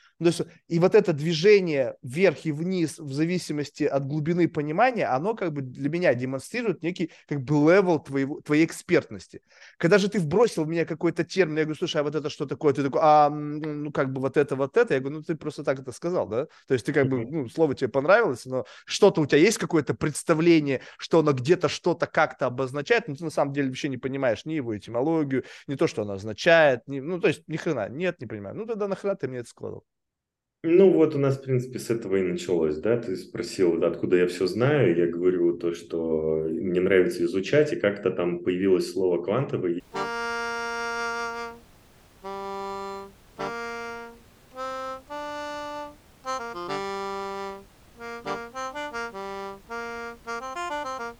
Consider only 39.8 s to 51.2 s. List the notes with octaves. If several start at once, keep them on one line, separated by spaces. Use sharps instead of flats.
D3 G3 A#3
G3
D3 G3 A#3
C4
D4
C4
A#3
F3
D3 G3
A#3
D3 G3 A#3
C4
D4
A#3
G3
A#3
A#3
C4
F4
D4
C4
A#3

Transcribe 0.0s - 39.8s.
то есть, и вот это движение вверх и вниз в зависимости от глубины понимания, оно как бы для меня демонстрирует некий как бы level твоего, твоей экспертности. Когда же ты вбросил в меня какой-то термин, я говорю, слушай, а вот это что такое? Ты такой, а, ну как бы вот это, вот это. Я говорю, ну ты просто так это сказал, да? То есть ты как бы, ну, слово тебе понравилось, но что-то у тебя есть какое-то представление, что оно где-то что-то как-то обозначает, но ты на самом деле вообще не понимаешь ни его этимологию, ни то, что оно означает, ни, ну то есть ни хрена, нет, не понимаю. Ну тогда нахрена ты мне это складывал? Ну вот у нас, в принципе, с этого и началось, да, ты спросил, откуда я все знаю, я говорю то, что мне нравится изучать, и как-то там появилось слово квантовый,